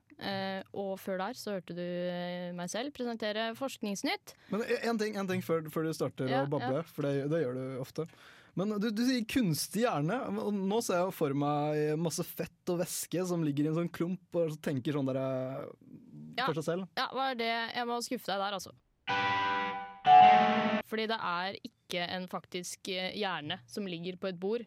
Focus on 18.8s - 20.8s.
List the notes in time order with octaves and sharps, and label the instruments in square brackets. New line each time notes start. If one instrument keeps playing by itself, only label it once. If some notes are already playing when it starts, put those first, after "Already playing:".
[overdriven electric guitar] G4 B4
[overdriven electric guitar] D3 [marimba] F#5 G#5
[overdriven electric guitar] G#3 A3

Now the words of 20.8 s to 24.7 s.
Fordi det er ikke en faktisk eh, hjerne som ligger på et bord.